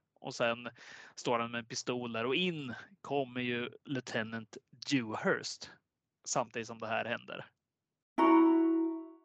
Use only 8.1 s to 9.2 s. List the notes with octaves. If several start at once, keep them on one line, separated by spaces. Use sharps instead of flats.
E4 F#4 A#5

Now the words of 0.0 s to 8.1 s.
Och sen står han med en pistol där och in kommer ju Lieutenant Dewhurst samtidigt som det här händer.